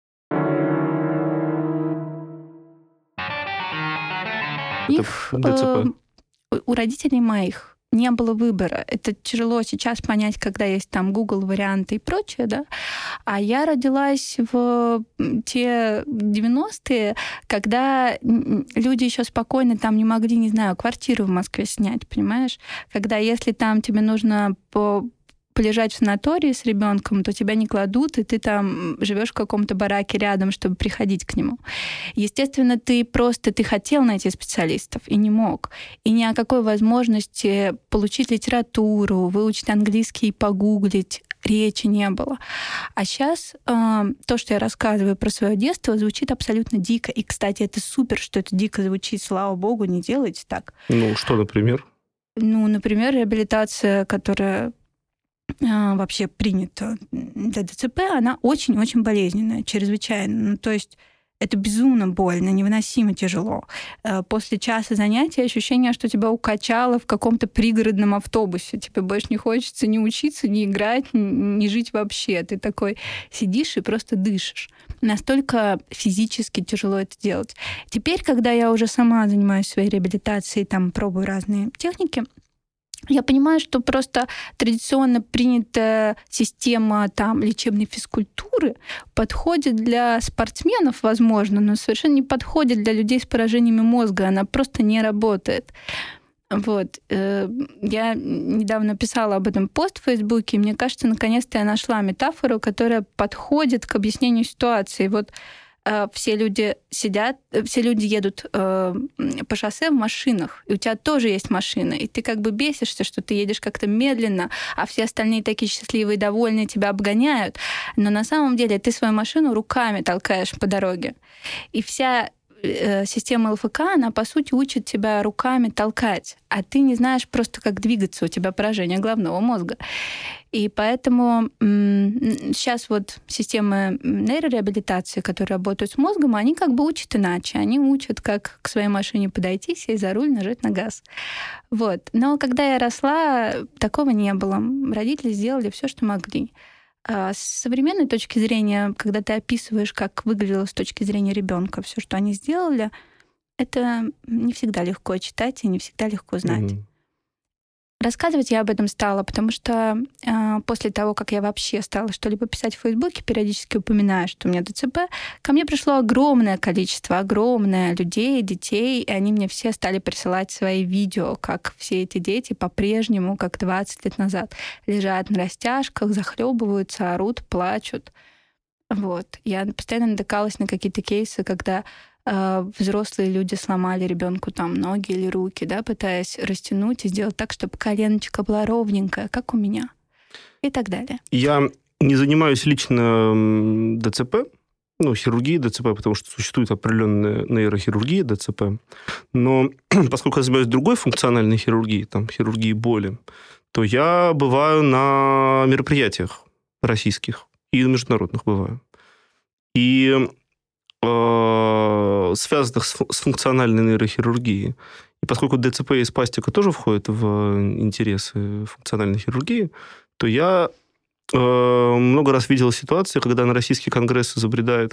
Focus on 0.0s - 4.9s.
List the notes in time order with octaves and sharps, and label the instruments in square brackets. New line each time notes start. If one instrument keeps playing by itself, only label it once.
[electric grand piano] D3 F#3 C#4 [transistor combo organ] D#3 E4
[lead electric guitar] F#2
D4
G4
F#3
D#3
G#4
F#3
A3
D3
C#4
G2